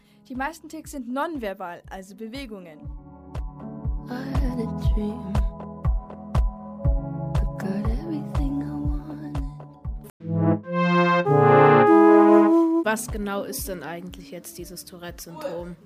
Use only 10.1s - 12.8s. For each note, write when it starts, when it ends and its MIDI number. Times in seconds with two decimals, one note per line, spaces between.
10.22 10.52 44
10.22 10.52 52
10.66 11.20 53
10.66 11.20 72
11.26 11.82 46
11.26 11.77 50
11.26 11.82 60
11.26 11.82 62
11.26 12.50 68
11.87 12.46 56
11.87 12.79 64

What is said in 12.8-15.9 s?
Was genau ist denn eigentlich jetzt dieses Tourette-Syndrom?